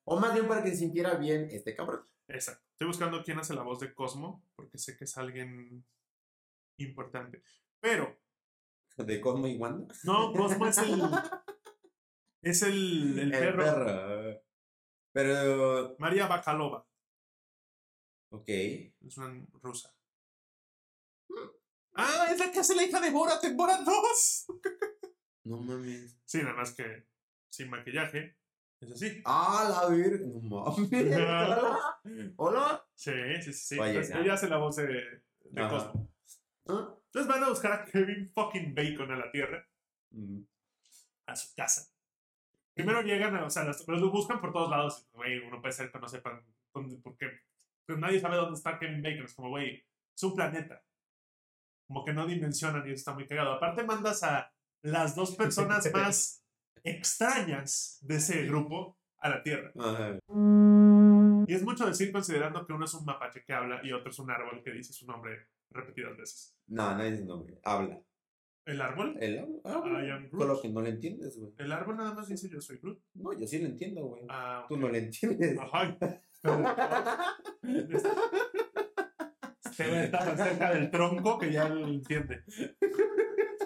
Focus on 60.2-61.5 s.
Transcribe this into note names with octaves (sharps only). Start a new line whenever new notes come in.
G#3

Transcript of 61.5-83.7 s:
Y es mucho decir considerando que uno es un mapache que habla y otro es un árbol que dice su nombre repetidas veces. No, no el nombre. Habla. ¿El árbol? El habla. I am Groot. Solo que no le entiendes, güey. El árbol nada más dice yo soy Groot. No, yo sí lo entiendo, güey. Ah, Tú ok. no le entiendes. Ajá. Güey está tan cerca del tronco que ya lo entiende.